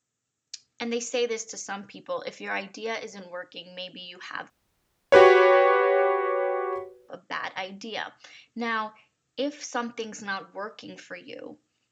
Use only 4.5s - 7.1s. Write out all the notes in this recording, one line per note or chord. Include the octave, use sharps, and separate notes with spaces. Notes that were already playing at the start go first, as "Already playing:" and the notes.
F#4 G4 B4 C#5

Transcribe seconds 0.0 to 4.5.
And they say this to some people, if your idea isn't working, maybe you have